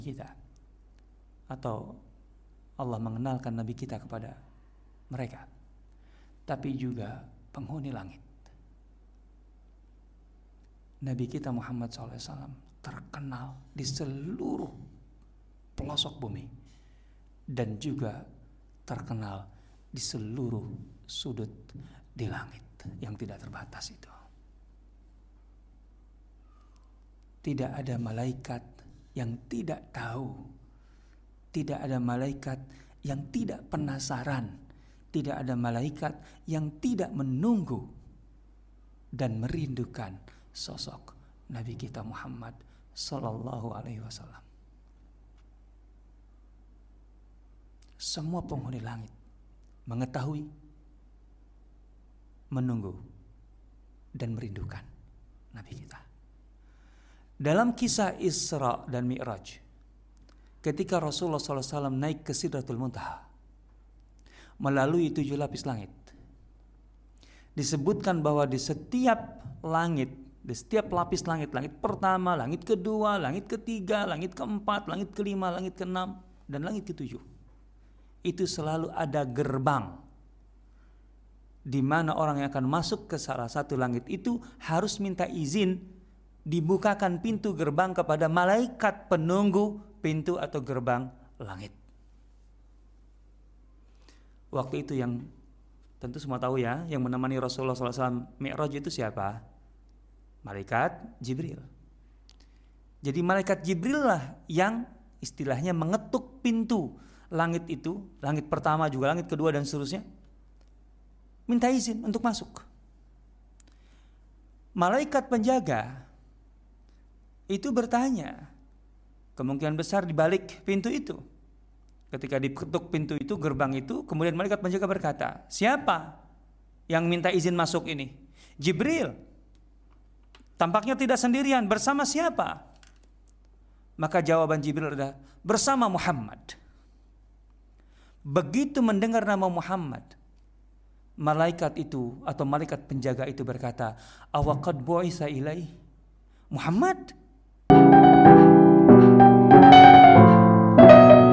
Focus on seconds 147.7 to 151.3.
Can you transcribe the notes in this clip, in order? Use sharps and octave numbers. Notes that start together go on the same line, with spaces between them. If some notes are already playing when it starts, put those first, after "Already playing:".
Already playing: C#3 E3 G3 F#5
G5
F#5
F#5
C#3 E3 G3 G5
B2 G3
G5
C#3 F#3 G5
G5
F#5
G5
F#5
F5
A2 F3
B2 F#3 E5
D#5
D#5